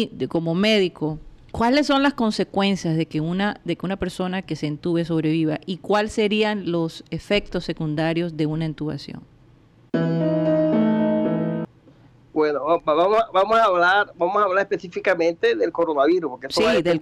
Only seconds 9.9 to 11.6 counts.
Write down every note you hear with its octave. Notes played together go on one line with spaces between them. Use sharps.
E3
D#4
D#4
A3
D#4
E3